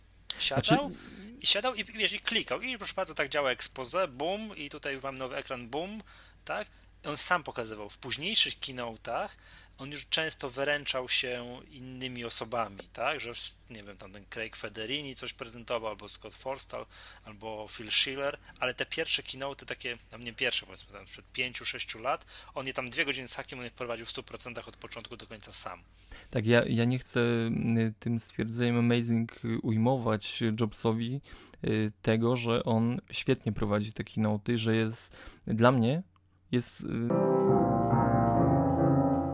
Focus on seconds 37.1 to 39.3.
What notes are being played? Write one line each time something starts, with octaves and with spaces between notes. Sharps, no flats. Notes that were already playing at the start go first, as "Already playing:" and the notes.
Already playing: C3 E3 G3 C4
C2 A#2 F3
C2 A#2 F3
F2 C#3 E3
F2 C#3 E3